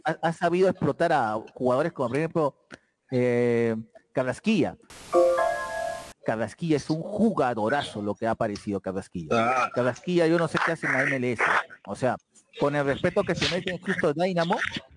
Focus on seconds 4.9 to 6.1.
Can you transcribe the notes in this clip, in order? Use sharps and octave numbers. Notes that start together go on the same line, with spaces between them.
F4 C5 E5 F5 C#6 D6
D5 E5 F5 A5 C6 G#6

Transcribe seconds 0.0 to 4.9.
ha, sabido explotar a jugadores como, por ejemplo, eh, Carrasquilla.